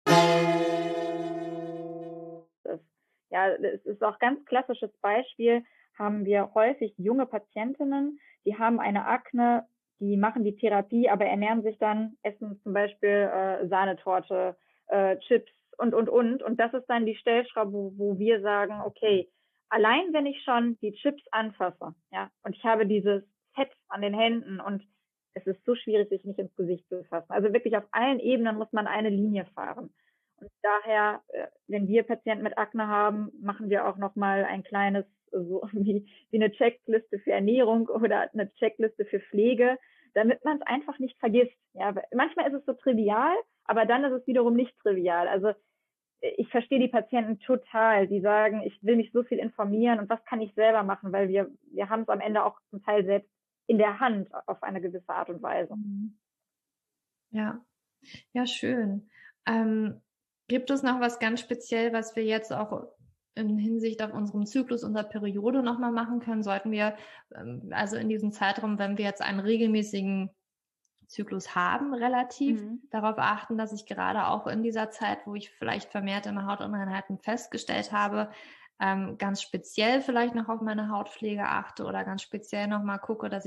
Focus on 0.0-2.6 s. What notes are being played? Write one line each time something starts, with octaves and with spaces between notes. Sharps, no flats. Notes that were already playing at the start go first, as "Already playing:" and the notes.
E3 F4 G#4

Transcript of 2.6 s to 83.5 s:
ist. Ja, es ist auch ganz klassisches Beispiel, haben wir häufig junge Patientinnen, die haben eine Akne, die machen die Therapie, aber ernähren sich dann, essen zum Beispiel äh, Sahnetorte, äh, Chips und, und, und. Und das ist dann die Stellschraube, wo, wo wir sagen, okay, allein wenn ich schon die Chips anfasse, ja, und ich habe dieses Fett an den Händen und es ist so schwierig, sich nicht ins Gesicht zu fassen. Also wirklich auf allen Ebenen muss man eine Linie fahren. Und daher, äh, wenn wir Patienten mit Akne haben, machen wir auch nochmal ein kleines, so wie, wie eine Checkliste für Ernährung oder eine Checkliste für Pflege, damit man es einfach nicht vergisst. Ja, manchmal ist es so trivial, aber dann ist es wiederum nicht trivial. Also ich verstehe die Patienten total. Die sagen, ich will mich so viel informieren und was kann ich selber machen, weil wir, wir haben es am Ende auch zum Teil selbst in der Hand auf eine gewisse Art und Weise. Ja, ja, schön. Ähm, Gibt es noch was ganz speziell, was wir jetzt auch in Hinsicht auf unseren Zyklus, unserer Periode nochmal machen können? Sollten wir ähm, also in diesem Zeitraum, wenn wir jetzt einen regelmäßigen Zyklus haben, relativ mhm. darauf achten, dass ich gerade auch in dieser Zeit, wo ich vielleicht vermehrt immer Hautunreinheiten festgestellt habe, ähm, ganz speziell vielleicht noch auf meine Hautpflege achte oder ganz speziell nochmal gucke, dass